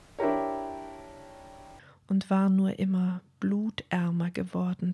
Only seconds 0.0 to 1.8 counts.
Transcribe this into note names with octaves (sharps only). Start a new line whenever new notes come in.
D4 E4 G4 A#4 C#5